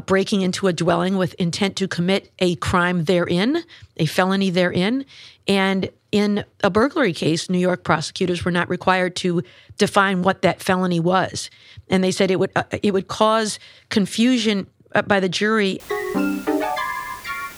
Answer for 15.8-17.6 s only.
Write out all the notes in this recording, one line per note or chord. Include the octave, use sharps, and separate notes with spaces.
F#4 G#4 C#6 A#6 B6
G3 C4 D4 F6 E7
D4 D#4 G4 A4 D#5
D5 D#5 F#5 G#5 A5 D6
B5 C6 D6 G#6 A6 C7
C#6 F6 A6 A#6 C7 D7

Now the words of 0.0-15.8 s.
breaking into a dwelling with intent to commit a crime therein, a felony therein. And in a burglary case, New York prosecutors were not required to define what that felony was, and they said it would uh, it would cause confusion uh, by the jury